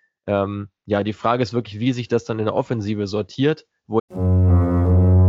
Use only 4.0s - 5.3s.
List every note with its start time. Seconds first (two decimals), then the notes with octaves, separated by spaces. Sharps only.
4.13 F#2
4.49 F2
4.85 F#2